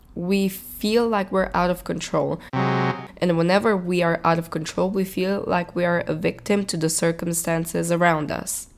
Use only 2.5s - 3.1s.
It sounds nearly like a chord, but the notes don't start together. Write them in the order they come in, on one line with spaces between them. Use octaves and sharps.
C3 F#3 G#3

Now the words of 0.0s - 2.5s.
we feel like we're out of control.